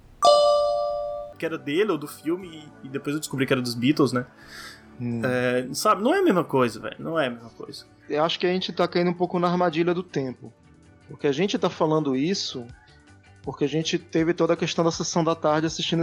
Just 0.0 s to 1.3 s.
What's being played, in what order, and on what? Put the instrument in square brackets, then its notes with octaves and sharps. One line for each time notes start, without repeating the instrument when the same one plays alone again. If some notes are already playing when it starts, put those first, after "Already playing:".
[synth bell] D5 F5 D6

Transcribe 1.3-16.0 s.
que era dele ou do filme e, e depois eu descobri que era dos Beatles, né? Hum. É, sabe, não é a mesma coisa, velho. Não é a mesma coisa. Eu acho que a gente tá caindo um pouco na armadilha do tempo. Porque a gente tá falando isso porque a gente teve toda a questão da sessão da tarde assistindo